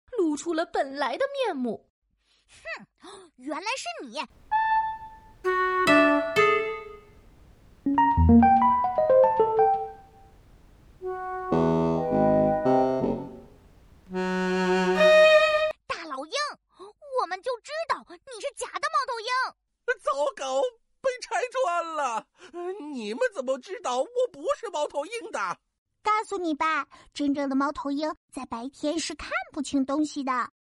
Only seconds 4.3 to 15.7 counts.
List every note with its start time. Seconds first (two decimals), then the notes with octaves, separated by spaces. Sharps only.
4.51 A5
5.44 F#4
5.87 D4 E5
6.36 G#4 A4
7.86 C#4
7.98 A#5
8.17 E2
8.29 A#3
8.43 G5
8.62 B5
8.84 F#5
8.98 D#5
9.10 C5
9.24 A5
9.40 A4
9.59 G5
11.01 F#4
11.52 E2
11.95 B4 D#5 G5
12.11 G#1
12.65 C3
13.01 F#1
14.09 F#3
14.97 D#5